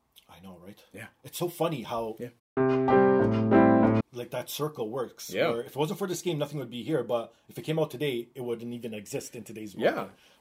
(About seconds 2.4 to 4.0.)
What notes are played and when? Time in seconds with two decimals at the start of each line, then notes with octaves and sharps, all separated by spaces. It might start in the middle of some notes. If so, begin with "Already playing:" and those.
2.57 C3
2.88 G3 C4 G4
3.20 A2
3.51 G3 C4 E4
3.83 A2